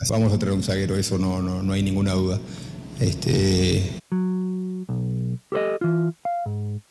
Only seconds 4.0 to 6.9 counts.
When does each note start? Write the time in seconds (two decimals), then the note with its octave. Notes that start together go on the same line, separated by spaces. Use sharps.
4.12 F#3
4.89 B1
5.52 G4 A4 C5 D#5
5.81 E3 F4
6.25 F5
6.46 G#2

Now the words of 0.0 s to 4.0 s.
Vamos a traer un zaguero, eso no, no, hay ninguna duda. Este,